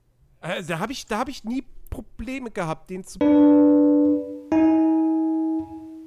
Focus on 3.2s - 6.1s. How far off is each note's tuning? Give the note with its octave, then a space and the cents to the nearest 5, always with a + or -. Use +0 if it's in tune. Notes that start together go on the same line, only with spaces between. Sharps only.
D4 +0 B4 +0
D#4 +45 G#5 +0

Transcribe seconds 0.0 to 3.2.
Also, da habe ich, da hab ich nie Probleme gehabt, den zu.